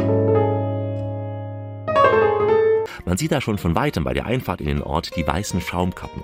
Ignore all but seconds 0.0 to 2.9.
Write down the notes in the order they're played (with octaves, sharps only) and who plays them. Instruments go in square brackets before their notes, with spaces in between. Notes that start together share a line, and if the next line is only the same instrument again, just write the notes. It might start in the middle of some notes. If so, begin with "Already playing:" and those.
Already playing: [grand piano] G#2 F#3 C#4 E4
[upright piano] A4
A4
G#4
D#5
C#5
C5
A4
G#4
G#4
A4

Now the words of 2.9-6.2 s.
Man sieht da schon von weitem bei der Einfahrt in den Ort die weißen Schaumkappen